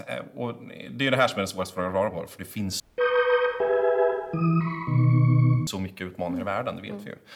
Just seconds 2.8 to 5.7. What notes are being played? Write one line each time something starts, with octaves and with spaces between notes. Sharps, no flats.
B4 A#5 C#6 D#6 G6
G4 G#4 B4 E5 G#5
E3 D#6
B5 C#6
B2 D#3 C#6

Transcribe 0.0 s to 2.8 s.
Eh, och det är det här som är den svåraste frågan att svara på, för det finns